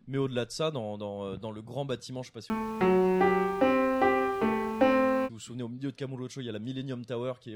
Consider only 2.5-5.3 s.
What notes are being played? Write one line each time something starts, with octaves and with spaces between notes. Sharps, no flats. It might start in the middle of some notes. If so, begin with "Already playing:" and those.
Already playing: A3
F#3
G4
C4
G4
A3
C4